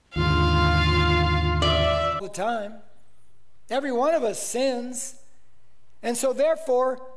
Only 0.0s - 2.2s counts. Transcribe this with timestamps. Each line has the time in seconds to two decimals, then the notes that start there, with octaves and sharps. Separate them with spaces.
0.16 D#2 G#2 D3 F4 F5
1.62 D5 E5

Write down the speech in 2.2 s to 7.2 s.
the time. Every one of us sins. And so therefore,